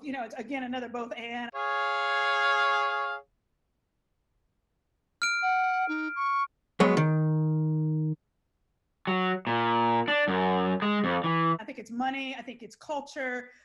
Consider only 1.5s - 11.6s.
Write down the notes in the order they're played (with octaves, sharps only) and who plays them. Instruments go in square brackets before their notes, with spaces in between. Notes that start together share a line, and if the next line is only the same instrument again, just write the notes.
[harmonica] G#4 C#5 F5
[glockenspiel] F6 D7
[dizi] F#5
D#4
C#6
[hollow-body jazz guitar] F#3 G#3 B3 C#5
D#3
[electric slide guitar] F#3
A#2
D4
F#2
G#3
F2
E3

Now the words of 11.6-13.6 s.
I think it's money. I think it's culture.